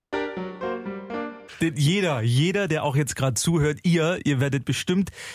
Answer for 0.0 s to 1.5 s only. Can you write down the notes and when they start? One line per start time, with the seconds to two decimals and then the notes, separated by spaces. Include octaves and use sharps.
0.13 D4 G4 A#4 D5
0.37 F#3
0.61 A#3 F#4 C5
0.86 G3
1.10 A#3 D4